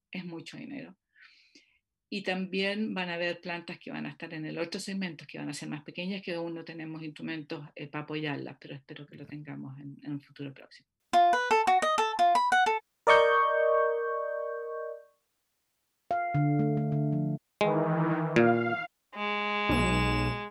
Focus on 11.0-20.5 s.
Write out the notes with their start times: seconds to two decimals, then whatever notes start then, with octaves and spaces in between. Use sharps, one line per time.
11.13 F4
11.33 B4
11.51 A4
11.67 F#4
11.82 D#5
11.98 A4
12.19 F4
12.35 B5
12.52 F#5
12.66 A4
13.07 A#4 D5 D#5 C#6 G6
16.11 F5
16.34 D3
16.59 A3
16.77 A3
16.92 D3
17.12 F3
17.61 D#3 E3 G#3
18.36 A#2 F5
19.15 G#3
19.69 B1 E7